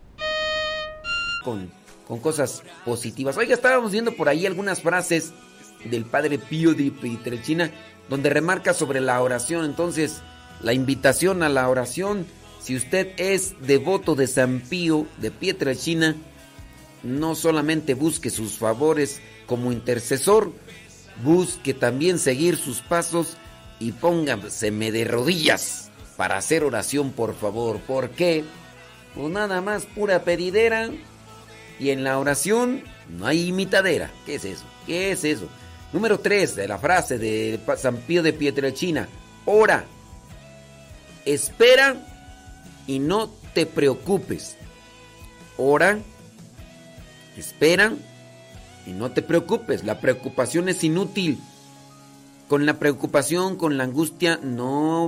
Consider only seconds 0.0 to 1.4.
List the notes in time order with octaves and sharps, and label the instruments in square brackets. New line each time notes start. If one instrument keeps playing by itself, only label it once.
[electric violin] D#5
F6